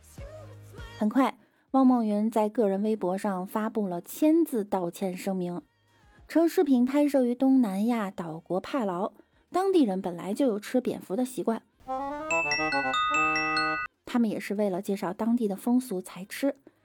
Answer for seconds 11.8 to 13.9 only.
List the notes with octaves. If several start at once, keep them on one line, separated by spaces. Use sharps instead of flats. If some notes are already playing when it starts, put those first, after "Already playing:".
C4
C#4
D4
D#4
E3 E4 E7
D3 D4
B6
D#3 D#4
C#3 C#4 F#6
C3 C4
D#6
D4
D#3 D#4 E7
B6
F#6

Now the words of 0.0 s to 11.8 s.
很快，汪梦云在个人微博上发布了签字道歉声明，称视频拍摄于东南亚岛国帕劳，当地人本来就有吃蝙蝠的习惯，